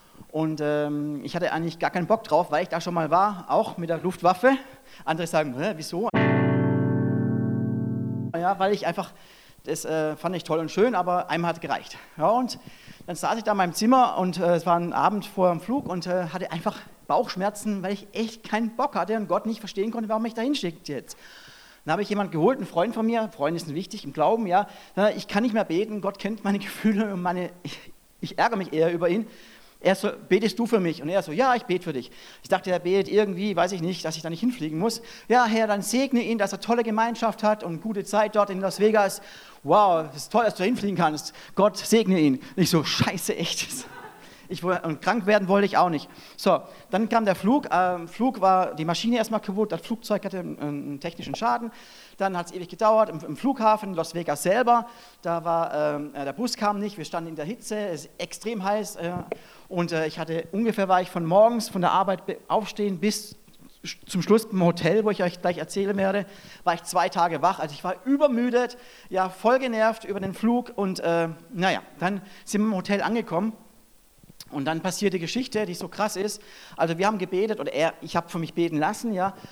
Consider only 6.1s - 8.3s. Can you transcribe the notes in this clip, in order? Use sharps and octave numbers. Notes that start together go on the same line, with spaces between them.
A2 C3 F#3 A3 C#4 D4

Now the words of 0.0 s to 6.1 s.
Und ähm, ich hatte eigentlich gar keinen Bock drauf, weil ich da schon mal war, auch mit der Luftwaffe. Andere sagen, wieso?